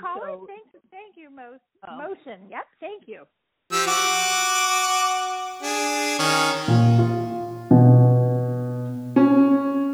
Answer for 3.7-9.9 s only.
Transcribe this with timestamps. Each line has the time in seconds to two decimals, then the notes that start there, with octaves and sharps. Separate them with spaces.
3.72 F3 G4 E6
3.87 F#4 F#5 D6
5.63 D4 G#4
6.19 D#3 C#4
6.68 A#2
6.98 F4
7.71 B2
9.16 C#4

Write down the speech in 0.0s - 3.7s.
callers? So- thank, thank you, Mo- Oh. Motion. Yep, thank you.